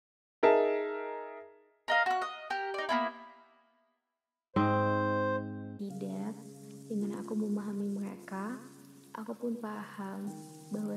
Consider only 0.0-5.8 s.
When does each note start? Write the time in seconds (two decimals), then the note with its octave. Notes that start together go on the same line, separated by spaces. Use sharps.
0.43 D#4 G#4 A#4 E5 A5
1.88 A#4 D#5 F5
2.06 F#4 F#6
2.22 D#5
2.50 G4 A#4
2.74 D#4 D5
2.89 A#3 B3 E4
4.56 G#2 C4 C5 D#5